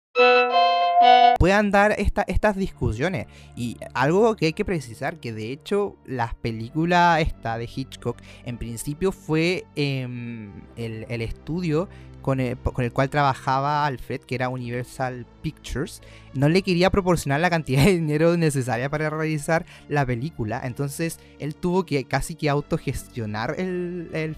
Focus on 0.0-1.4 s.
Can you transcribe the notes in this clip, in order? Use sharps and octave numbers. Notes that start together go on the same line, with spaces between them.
B3 B4 E6
C5 F5
B3 F#5